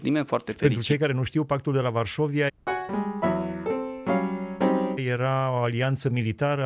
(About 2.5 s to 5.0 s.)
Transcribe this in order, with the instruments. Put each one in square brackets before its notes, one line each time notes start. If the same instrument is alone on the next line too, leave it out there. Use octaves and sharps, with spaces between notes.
[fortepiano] F#4 F#5 G#5
G3 G#3
E2 F#3 E5 B5
C4 A4
F#3 G3 C#4 F5
F#3 G3 C4 C#4 D#4 G4